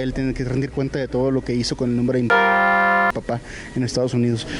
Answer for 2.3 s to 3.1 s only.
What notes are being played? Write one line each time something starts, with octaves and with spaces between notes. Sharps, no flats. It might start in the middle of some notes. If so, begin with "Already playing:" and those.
Already playing: G3 C4 F4 A#4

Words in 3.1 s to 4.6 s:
papá en Estados Unidos.